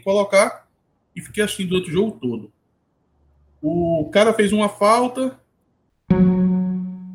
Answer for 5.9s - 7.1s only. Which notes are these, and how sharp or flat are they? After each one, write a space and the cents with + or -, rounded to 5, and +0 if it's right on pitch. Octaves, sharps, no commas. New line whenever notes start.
F#3 -10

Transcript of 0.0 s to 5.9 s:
colocar e fiquei assistindo o outro jogo todo. O cara fez uma falta